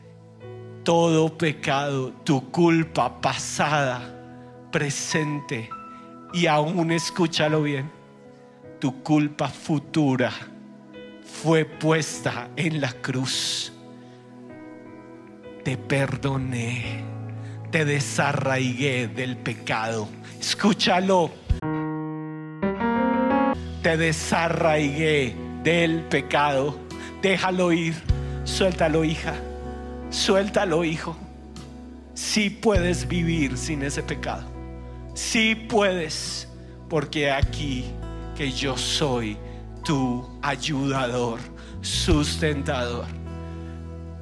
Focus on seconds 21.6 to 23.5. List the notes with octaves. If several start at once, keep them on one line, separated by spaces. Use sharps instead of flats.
D#3
G3
A#3
C4
C4
C#4